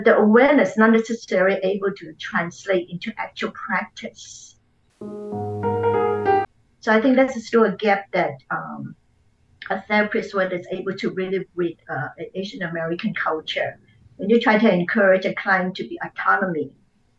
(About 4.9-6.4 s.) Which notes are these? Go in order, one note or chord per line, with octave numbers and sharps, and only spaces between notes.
G#3
G#2
G#2 A#4
A#4
G#2 G#4
G4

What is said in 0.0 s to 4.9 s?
the awareness not necessarily able to translate into actual practice.